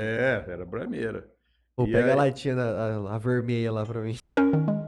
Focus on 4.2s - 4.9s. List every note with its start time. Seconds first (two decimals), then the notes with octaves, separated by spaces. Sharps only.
4.37 C#4 A#4
4.53 D#3
4.68 G#3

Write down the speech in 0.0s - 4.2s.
É, era brameiro. Pô, E pega aí- a latinha, da- a, a vermelha lá pra mim.